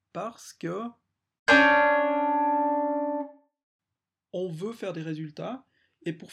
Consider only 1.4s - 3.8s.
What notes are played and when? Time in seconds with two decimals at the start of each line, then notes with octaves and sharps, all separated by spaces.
1.48 C#4 D4 G6